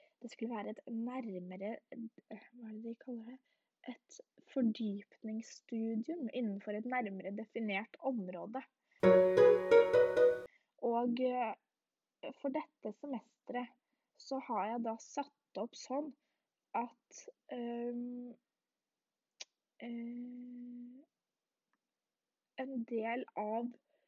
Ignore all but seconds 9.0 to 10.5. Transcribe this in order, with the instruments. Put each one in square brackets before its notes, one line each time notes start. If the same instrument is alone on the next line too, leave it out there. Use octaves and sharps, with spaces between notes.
[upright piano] F#3 [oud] A#4 C#5
[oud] G#4 B4
A#4 C#5
B4 D#5
B4 D#5